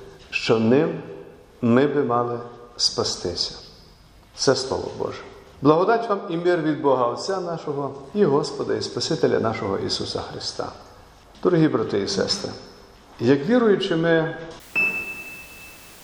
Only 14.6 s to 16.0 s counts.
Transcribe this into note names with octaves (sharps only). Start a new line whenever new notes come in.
E7